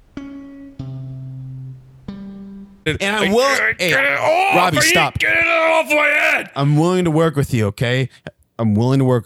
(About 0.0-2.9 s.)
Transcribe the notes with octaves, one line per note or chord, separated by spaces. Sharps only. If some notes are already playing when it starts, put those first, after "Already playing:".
C#4
C3
G3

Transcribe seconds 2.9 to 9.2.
it. And I I- will- Get, Hey, it off. Robbie, I stop. Get it off my head. I'm willing to work with you. Okay. I'm willing to work